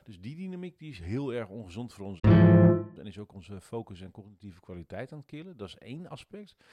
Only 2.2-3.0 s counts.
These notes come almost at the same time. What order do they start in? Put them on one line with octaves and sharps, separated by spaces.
G#2 E3 F3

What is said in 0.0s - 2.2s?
Dus die dynamiek die is heel erg ongezond voor ons.